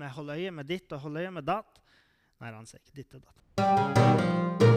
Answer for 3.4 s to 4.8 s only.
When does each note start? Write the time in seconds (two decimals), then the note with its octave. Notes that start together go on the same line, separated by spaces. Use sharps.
3.58 G3
3.77 C#3
3.96 B2 D#3 G3
4.18 F3
4.60 D2 A#2 A#4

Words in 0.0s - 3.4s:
med, hold øye med ditt og hold øye med datt'. Nei, han sier ikke ditt og datt.